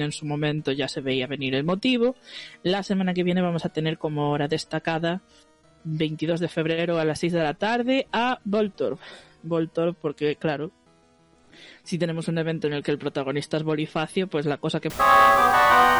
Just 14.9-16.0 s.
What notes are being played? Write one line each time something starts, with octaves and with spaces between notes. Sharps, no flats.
C4 G#4 C#5 E5
B3 G4 D6
D5 D#5 F#5 A5 B5 C#6
B3 F4 F#5 G5 A#5